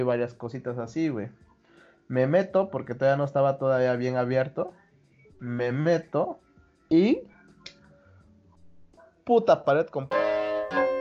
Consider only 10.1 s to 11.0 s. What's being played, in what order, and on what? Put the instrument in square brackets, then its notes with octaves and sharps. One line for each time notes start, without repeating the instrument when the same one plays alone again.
[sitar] G#2 [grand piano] C5 D5
[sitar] F#2
[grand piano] C5